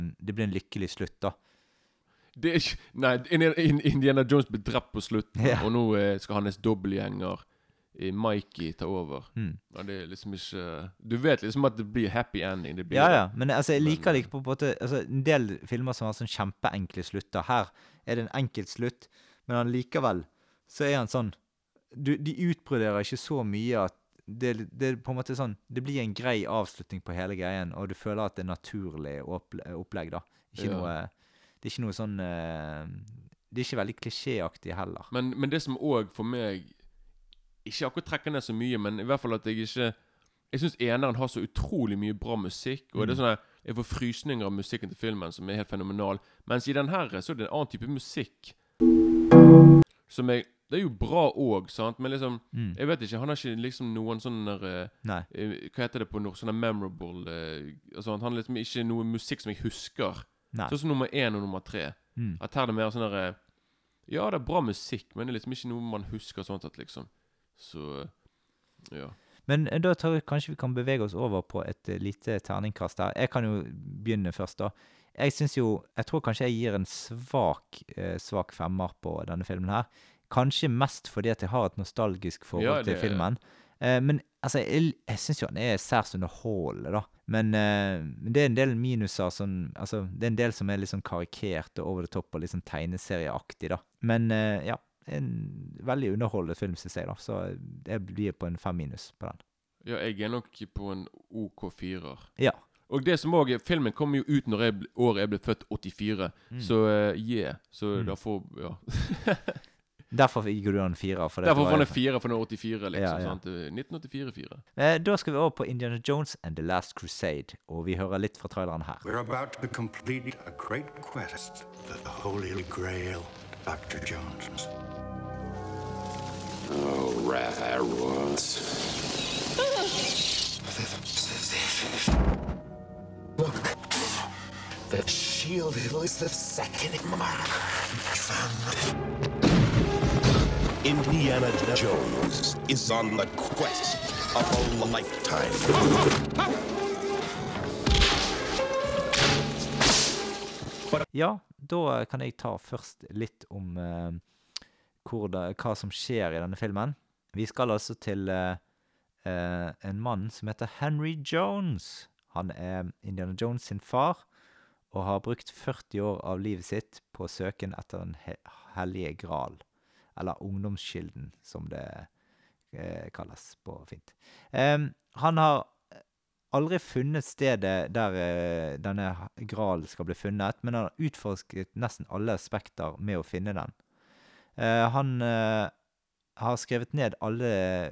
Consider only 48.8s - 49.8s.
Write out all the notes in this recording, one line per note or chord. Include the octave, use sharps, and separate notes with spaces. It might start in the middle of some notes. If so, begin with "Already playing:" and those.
Already playing: B3 E4 A4
D3 F3 B3 E4 B4